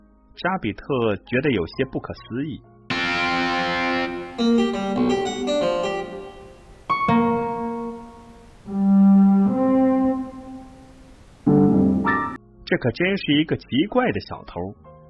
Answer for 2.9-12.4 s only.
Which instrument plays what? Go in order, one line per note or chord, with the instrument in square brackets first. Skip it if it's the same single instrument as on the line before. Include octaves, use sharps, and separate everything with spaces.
[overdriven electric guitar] C4 F4
[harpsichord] A#3
G4
G3
B1
G4
F#5
D4
F3
G4
[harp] C#6
A#3
[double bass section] G3
C4
[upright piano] D3 G3 A4
F2 A2 G3
A#5 D6 E6 A6 A#6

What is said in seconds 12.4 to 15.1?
这可真是一个奇怪的小偷。